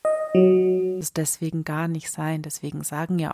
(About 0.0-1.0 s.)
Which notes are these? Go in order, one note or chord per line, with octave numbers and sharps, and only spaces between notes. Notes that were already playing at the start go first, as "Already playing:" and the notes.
D#5
F#3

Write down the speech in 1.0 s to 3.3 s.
es deswegen gar nicht sein. Deswegen sagen ja